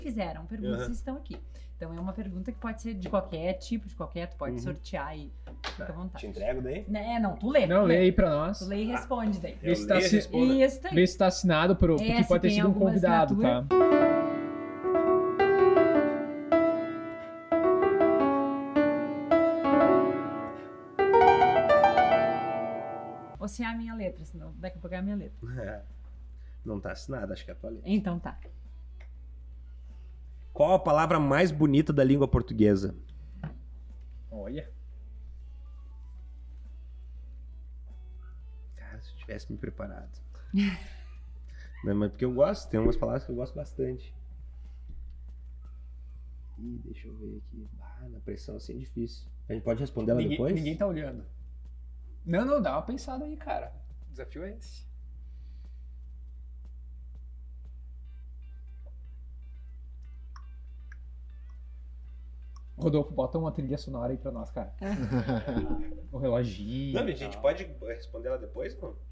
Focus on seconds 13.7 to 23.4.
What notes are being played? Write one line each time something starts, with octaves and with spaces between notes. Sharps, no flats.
F#4
E4
D4
E4
F#4
E4
F#4
G4
F#4
E4
D4
E4
E4
F#4
G4
E4
C#4
D4
E4
C#4
D4
E4
F#4
G4
A#4
F#5
G5
F#5
E5
D5
G5
F#5
E5